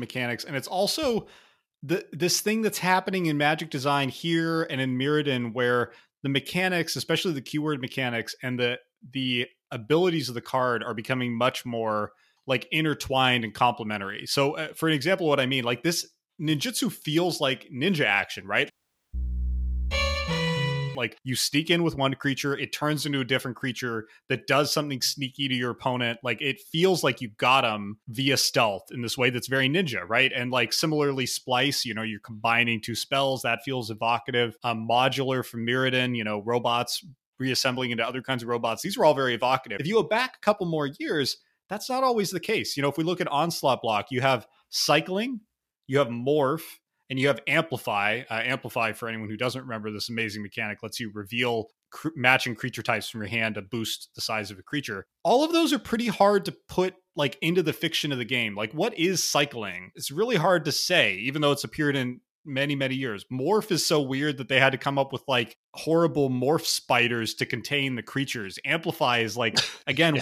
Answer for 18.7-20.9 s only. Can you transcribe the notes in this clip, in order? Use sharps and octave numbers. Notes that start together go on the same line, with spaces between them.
B1
D2 C#5 D5
E3 B4
C#3